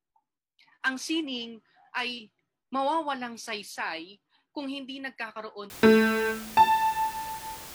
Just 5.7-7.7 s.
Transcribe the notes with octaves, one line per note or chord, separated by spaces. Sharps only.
A3
A5